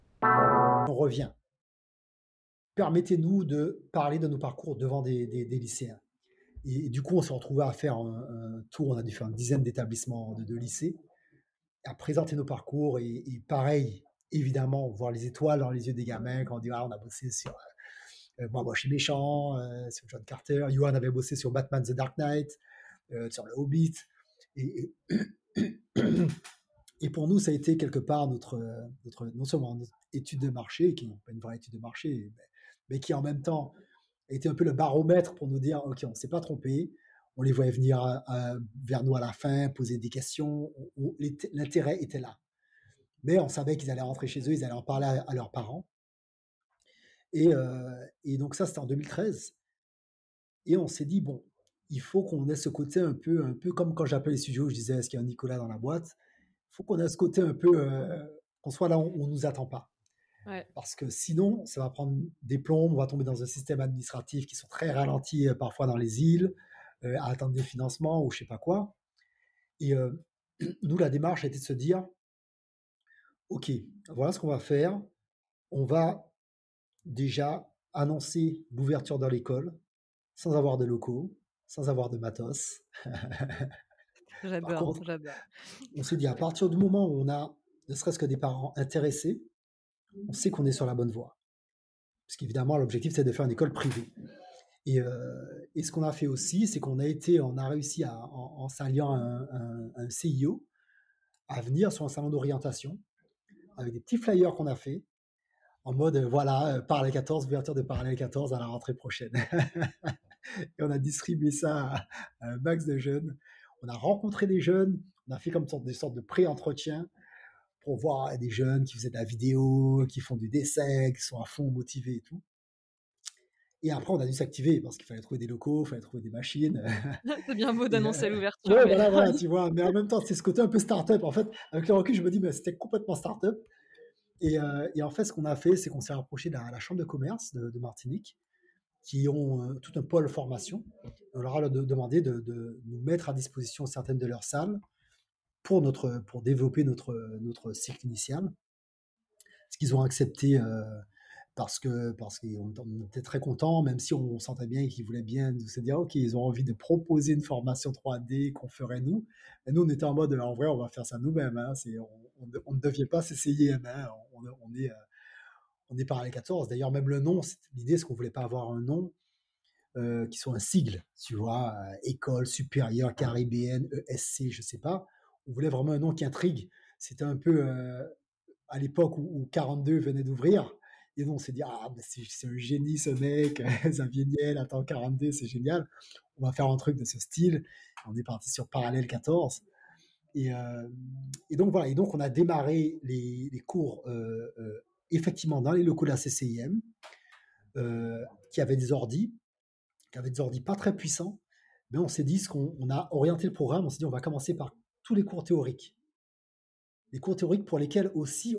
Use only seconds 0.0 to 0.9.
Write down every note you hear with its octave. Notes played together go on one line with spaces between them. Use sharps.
B2 A3
C#2
B2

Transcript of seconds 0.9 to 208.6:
on revient. Permettez-nous de parler de nos parcours devant des, lycéens. Et, du coup, on s'est retrouvé à faire un, tour, on a dû faire une dizaine d'établissements de, lycées, à présenter nos parcours et, pareil, évidemment, voir les étoiles dans les yeux des gamins quand on dit ah, on a bossé sur euh, moi, moi, je suis méchant, euh, sur John Carter. Johan avait bossé sur Batman The Dark Knight, euh, sur le Hobbit. Et, pour nous, ça a été quelque part notre, notre non seulement notre étude de marché, qui n'est pas une vraie étude de marché, mais, qui en même temps a été un peu le baromètre pour nous dire, OK, on ne s'est pas trompé, on les voyait venir vers nous à la fin, poser des questions, l'intérêt était là. Mais on savait qu'ils allaient rentrer chez eux, ils allaient en parler à leurs parents. Euh, et, donc ça, c'était en 2013. Et on s'est dit, bon, il faut qu'on ait ce côté un peu, un peu comme quand j'appelle les studios, je disais, est-ce qu'il y a un Nicolas dans la boîte? Il faut qu'on ait ce côté un peu, euh, qu'on soit là où on nous attend pas. Parce que sinon, ça va prendre des plombs, on va tomber dans un système administratif qui sont très ralentis euh, parfois dans les îles, à attendre des financements ou je sais pas quoi. Et nous, la démarche a été de se dire, OK, voilà ce qu'on va faire. On va déjà annoncer l'ouverture de l'école sans avoir de locaux, sans avoir de matos. j'adore, j'adore. On s'est dit, à partir du moment où on a ne serait-ce que des parents intéressés, on sait qu'on est sur la bonne voie. Parce qu'évidemment, l'objectif, c'est de faire une école privée. Et, euh, ce qu'on a fait aussi, c'est qu'on a été, on a réussi à, en, s'alliant un, un, CIO, à venir sur un salon d'orientation avec des petits flyers qu'on a fait en mode, voilà, Parallèle 14, ouverture de Parallèle 14 à la rentrée prochaine. et on a distribué ça à, un max de jeunes. On a rencontré des jeunes, on a fait comme sorte, des sortes de pré-entretien pour voir des jeunes qui faisaient de la vidéo, qui font du dessin, qui sont à fond motivés et tout. Et après, on a dû s'activer parce qu'il fallait trouver des locaux, il fallait trouver des machines. c'est bien beau d'annoncer euh, l'ouverture. Ouais, voilà, voilà, tu vois. Mais en même temps, c'est ce côté un peu start-up. En fait, avec le recul, je me dis, mais c'était complètement start-up. Et, euh, et, en fait, ce qu'on a fait, c'est qu'on s'est rapproché de la, chambre de commerce de, Martinique, qui ont euh, tout un pôle formation. On leur a demandé de, de, nous mettre à disposition certaines de leurs salles pour, notre, pour développer notre, notre cycle initial. Ce qu'ils ont accepté euh, parce que parce qu'on était très contents, même si on sentait bien qu'ils voulaient bien se dire ok ils ont envie de proposer une formation 3D qu'on ferait nous. Et nous on était en mode en vrai on va faire ça nous-mêmes. Hein, on, ne devient pas s'essayer. Hein, on, on, est euh, on est par les 14. D'ailleurs même le nom, l'idée c'est qu'on voulait pas avoir un nom euh, qui soit un sigle, tu vois, euh, école supérieure caribéenne ESC, je sais pas on voulait vraiment un nom qui intrigue. C'était un peu à l'époque où, 42 venait d'ouvrir. Et donc, on s'est dit, ah, c'est un génie ce mec, Xavier Niel, attends, 42, c'est génial. On va faire un truc de ce style. On est parti sur Parallèle 14. Euh, et, donc, voilà. Et donc, on a démarré les, cours, euh, effectivement, dans les locaux de la CCIM, qui avaient des ordis, qui avaient des ordis pas très puissants. Mais on s'est dit, qu'on on a orienté le programme, on s'est dit, on va commencer par tous les cours théoriques. Les cours théoriques pour lesquels aussi